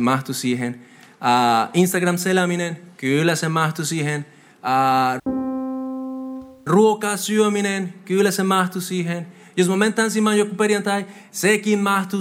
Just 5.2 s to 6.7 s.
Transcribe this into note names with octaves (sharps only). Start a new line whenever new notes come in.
C4